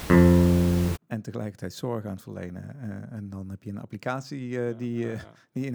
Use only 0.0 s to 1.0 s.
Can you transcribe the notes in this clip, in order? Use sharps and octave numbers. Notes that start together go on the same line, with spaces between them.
F2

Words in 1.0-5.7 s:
en tegelijkertijd zorg aan het verlenen. en dan heb je een applicatie die, die in